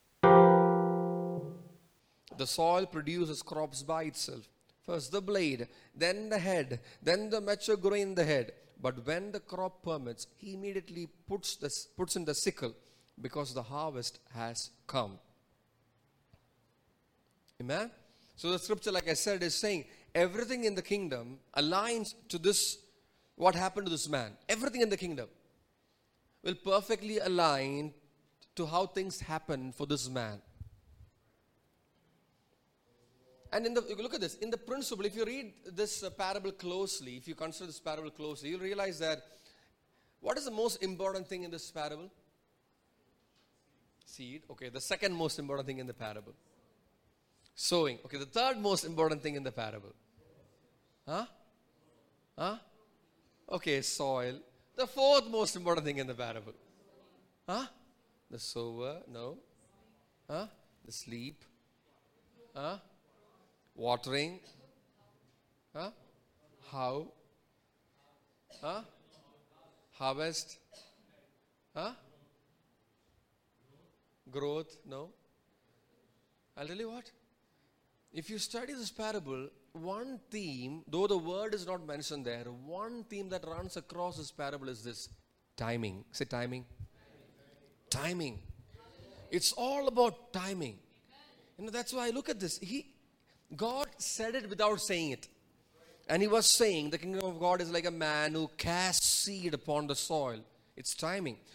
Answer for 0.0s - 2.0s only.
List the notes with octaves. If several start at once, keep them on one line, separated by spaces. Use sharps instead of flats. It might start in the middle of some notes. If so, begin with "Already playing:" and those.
F3 G4 A#4 B4